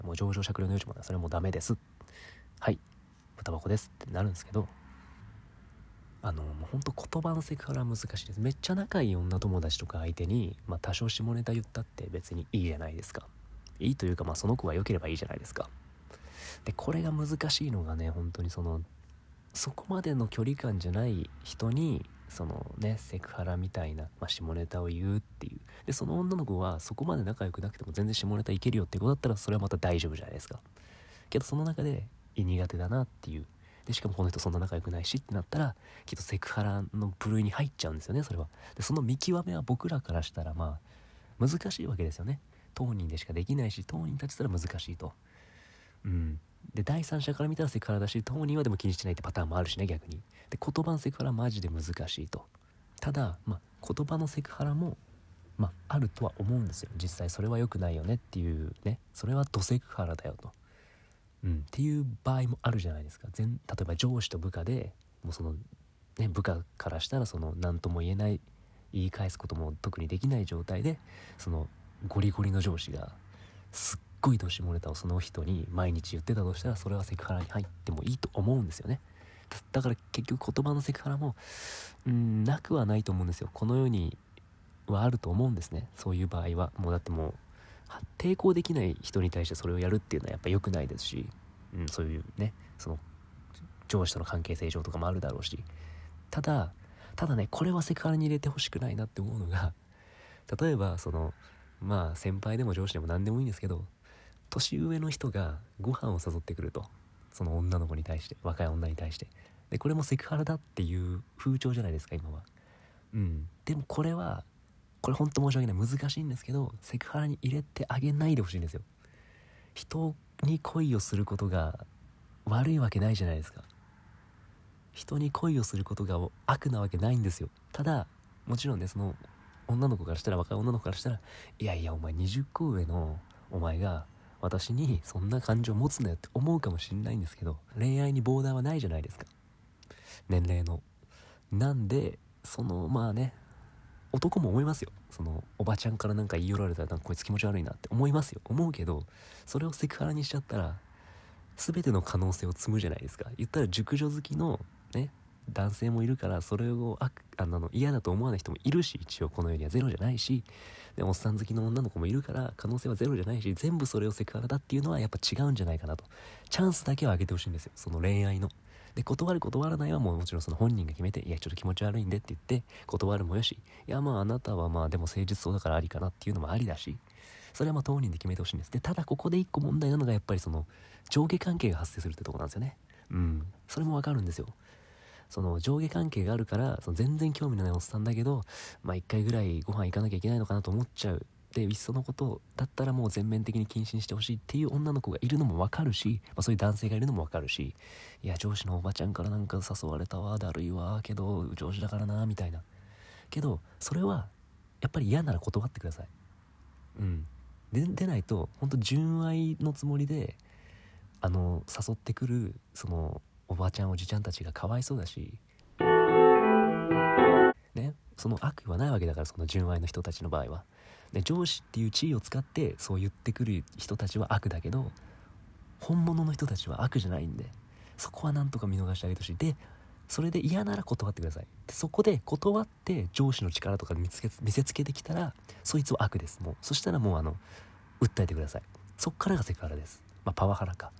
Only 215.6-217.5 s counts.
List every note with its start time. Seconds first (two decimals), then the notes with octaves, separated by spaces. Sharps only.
215.80 E3 F#4 A4
216.08 C4 F#4 A4
216.35 A3 G4 B4
216.63 E3
216.91 E3 G4 B4
217.17 C4 F#4 A4
217.28 E4
217.36 F#4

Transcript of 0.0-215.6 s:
もう情状酌量の余地もない。それはもうダメです。はい。豚箱ですってなるんですけどあのもうほんと言葉のセクハラは難しいです。めっちゃ仲いい女友達とか相手に、まあ、多少下ネタ言ったって別にいいじゃないですか。いいというかまあその子が良ければいいじゃないですかでこれが難しいのがね本当にそのそこまでの距離感じゃない人にそのねセクハラみたいな、まあ、下ネタを言うっていう。でその女の子はそこまで仲良くなくても全然下ネタいけるよってことだったらそれはまた大丈夫じゃないですか。けどその中で苦手だなっていう。でしかもこの人そんな仲良くないしってなったらきっとセクハラの部類に入っちゃうんですよねそれは。でその見極めは僕らからしたらまあ難しいわけですよね。当人でしかできないし当人たちったら難しいと。うん。で第三者から見たらセクハラだし当人はでも気にしてないってパターンもあるしね逆に。で言葉のセクハラはマジで難しいと。ただ、まあ、言葉のセクハラも、まあ、あるとは思うんですよ。実際それは良くないよねっていうね。それはドセクハラだよと、うん、っていう場合もあるじゃないですか。全例えば上司と部下でもうその、ね、部下からしたらその何とも言えない言い返すことも特にできない状態でそのゴリゴリの上司がすっごいどしもネタをその人に毎日言ってたとしたらそれはセクハラに入ってもいいと思うんですよね。だから結局言葉のセクハラもうんなくはないと思うんですよ。この世にはあると思うんですね。そういう場合はもうだってもう抵抗できない人に対してそれをやるっていうのはやっぱ良くないですし、うん、そういうねその上司との関係性上とかもあるだろうし。ただただねこれはセクハラに入れてほしくないなって思うのが例えばそのまあ先輩でも上司でも何でもいいんですけど年上の人がご飯を誘ってくるとその女の子に対して若い女に対して。でこれもセクハラだっていう風潮じゃないですか今は。うん。でもこれはこれほんと申し訳ない。難しいんですけどセクハラに入れてあげないでほしいんですよ。人に恋をすることが悪いわけないじゃないですか。人に恋をすることが悪なわけないんですよ。ただもちろんねその女の子からしたら若い女の子からしたら いやいやお前20個上の お前が私にそんな感情持つなよって思うかもしれないんですけど恋愛にボーダーはないじゃないですか。年齢の。なんでそのまあね男も思いますよ。そのおばちゃんからなんか言い寄られたらなんかこいつ気持ち悪いなって思いますよ。思うけどそれをセクハラにしちゃったら全ての可能性を積むじゃないですか。言ったら熟女好きのね男性もいるからそれをああの嫌だと思わない人もいるし一応この世にはゼロじゃないしでおっさん好きの女の子もいるから可能性はゼロじゃないし全部それをセクハラだっていうのはやっぱ違うんじゃないかなと。チャンスだけはあげてほしいんですよ。その恋愛の。で断る断らないはもうもちろんその本人が決めていやちょっと気持ち悪いんでって言って断るもよし。いやまああなたはまあでも誠実そうだからありかなっていうのもありだしそれはまあ当人で決めてほしいんです。でただここで一個問題なのがやっぱりその上下関係が発生するってとこなんですよね。うん。それもわかるんですよ。その上下関係があるから、その全然興味のないおっさんだけど、まあ一回ぐらいご飯行かなきゃいけないのかなと思っちゃう。で、いっそのことだったらもう全面的に謹慎してほしいっていう女の子がいるのもわかるし、まあそういう男性がいるのもわかるし、いや、上司のおばちゃんからなんか誘われたわ、だるいわ、けど上司だからな、みたいな。けど、それは、やっぱり嫌なら断ってください。うん。で、出ないと、ほんと純愛のつもりで、あの、誘ってくる、その、おばあちゃんおじちゃんたちがかわいそうだし、